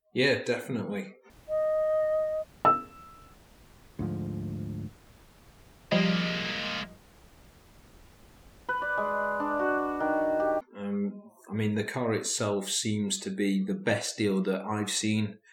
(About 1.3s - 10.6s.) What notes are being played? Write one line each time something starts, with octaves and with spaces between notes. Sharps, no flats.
D#5
E6
D2 G#2 F3
F3 G3 G#3 A#3 D#5
B4
D5
G#3
D4
F#4
D#3
G4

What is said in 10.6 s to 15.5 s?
Um, I mean, the car itself seems to be the best deal that I've seen